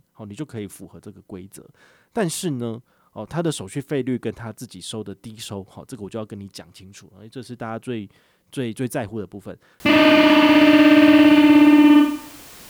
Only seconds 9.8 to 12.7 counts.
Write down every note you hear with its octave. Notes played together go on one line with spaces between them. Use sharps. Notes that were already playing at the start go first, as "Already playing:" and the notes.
D4 D#4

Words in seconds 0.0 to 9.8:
好，你就可以符合这个规则。但是呢，哦，他的手续费率跟他自己收的低收，好，这个我就要跟你讲清楚，因为这是大家最最最在乎的部分。